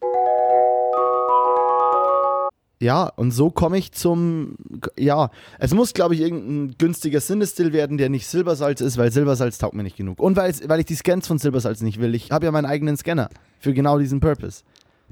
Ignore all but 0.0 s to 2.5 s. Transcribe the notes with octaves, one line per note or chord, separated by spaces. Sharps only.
F#4 B4 G#5
F#5
D#5
F#5
D#5
F#4 B4 F#5
D#6
F#4 B4 C#6
D#6
B5
F#4 B4 G#5
G#5
C#6
D#6
F#4 C#5 D#6
D#6
C#6
G#5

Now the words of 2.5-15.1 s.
ja, und so komme ich zum, ja, es muss, glaube ich, irgendein günstiger Sinnestil werden, der nicht Silbersalz ist, weil Silbersalz taugt mir nicht genug. Und weil, weil ich die Scans von Silbersalz nicht will. Ich habe ja meinen eigenen Scanner für genau diesen Purpose.